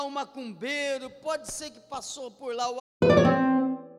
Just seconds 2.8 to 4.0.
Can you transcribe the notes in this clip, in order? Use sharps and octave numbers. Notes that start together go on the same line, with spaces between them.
B4
D5
C#5
C4